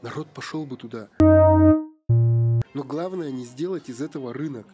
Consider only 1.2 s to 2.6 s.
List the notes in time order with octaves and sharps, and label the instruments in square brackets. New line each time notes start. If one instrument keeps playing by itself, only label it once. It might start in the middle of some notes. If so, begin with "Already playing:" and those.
Already playing: [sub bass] F#2 [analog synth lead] D#4
[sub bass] A#2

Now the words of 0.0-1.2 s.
Народ пошел бы туда.